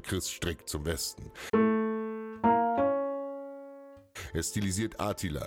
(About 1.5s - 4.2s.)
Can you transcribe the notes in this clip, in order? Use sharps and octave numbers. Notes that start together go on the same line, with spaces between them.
A3
A#3
C#4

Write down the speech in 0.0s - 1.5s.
Christ strikt zum Westen.